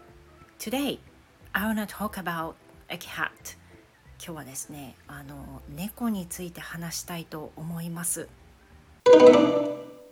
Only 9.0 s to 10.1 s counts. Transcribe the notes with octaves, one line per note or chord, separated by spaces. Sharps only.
B4
D#4
B3
E5
D4